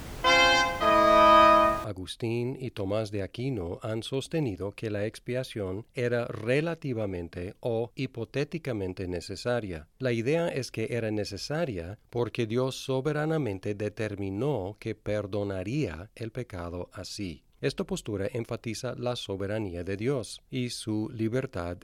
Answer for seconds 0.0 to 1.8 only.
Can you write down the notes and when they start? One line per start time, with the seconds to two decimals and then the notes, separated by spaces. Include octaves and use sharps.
0.24 C4 C#4 F4 C5
0.81 A2 A3 E4 D#5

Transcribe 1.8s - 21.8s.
Agustín y Tomás de Aquino, han sostenido que la expiación era relativamente o hipotéticamente necesaria. La idea es que era necesaria porque Dios soberanamente determinó que perdonaría el pecado así. Esta postura enfatiza la soberanía de Dios y su libertad